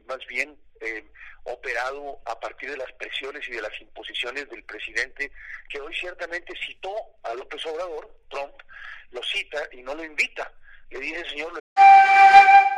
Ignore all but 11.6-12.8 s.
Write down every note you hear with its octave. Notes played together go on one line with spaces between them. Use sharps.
G5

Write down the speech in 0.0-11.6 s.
más bien eh, operado a partir de las presiones y de las imposiciones del presidente, que hoy ciertamente citó a López Obrador, Trump, lo cita y no lo invita. Le dice, señor, lo